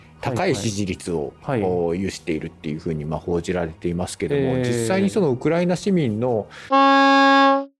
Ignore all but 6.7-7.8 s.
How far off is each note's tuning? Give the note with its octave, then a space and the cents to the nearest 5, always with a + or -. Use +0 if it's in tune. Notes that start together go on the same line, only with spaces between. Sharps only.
C#4 -20